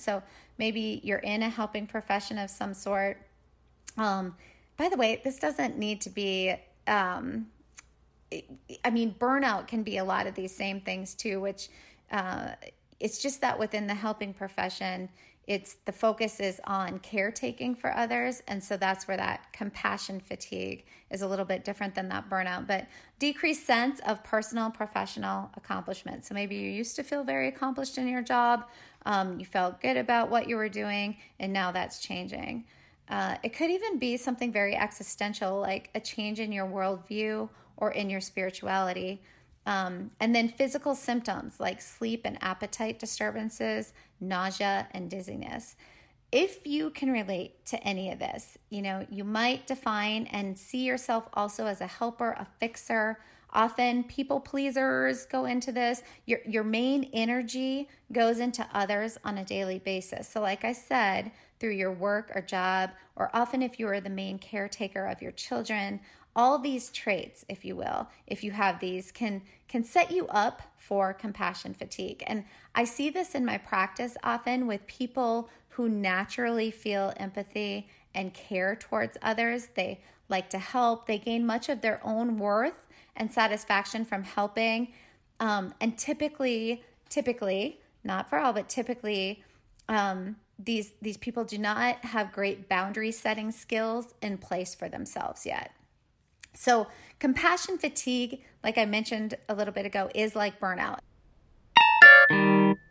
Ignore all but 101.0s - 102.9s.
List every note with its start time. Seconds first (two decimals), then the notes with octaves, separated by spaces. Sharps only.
101.77 A5 A#5
102.02 C#5 D5 F5 A6
102.30 D#3 G3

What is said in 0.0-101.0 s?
So maybe you're in a helping profession of some sort. Um, by the way, this doesn't need to be. Um, I mean, burnout can be a lot of these same things too, which uh, it's just that within the helping profession, it's the focus is on caretaking for others. And so that's where that compassion fatigue is a little bit different than that burnout, but decreased sense of personal professional accomplishment. So maybe you used to feel very accomplished in your job, um, you felt good about what you were doing, and now that's changing. Uh, it could even be something very existential, like a change in your worldview or in your spirituality. Um, and then physical symptoms like sleep and appetite disturbances, nausea, and dizziness. If you can relate to any of this, you know, you might define and see yourself also as a helper, a fixer. Often people pleasers go into this. Your, your main energy goes into others on a daily basis. So, like I said, through your work or job, or often if you are the main caretaker of your children, all these traits if you will if you have these can can set you up for compassion fatigue. And i see this in my practice often with people who naturally feel empathy and care towards others. They like to help. They gain much of their own worth and satisfaction from helping. Um, and typically typically not for all but typically um, these these people do not have great boundary setting skills in place for themselves yet so, compassion fatigue, like I mentioned a little bit ago, is like burnout.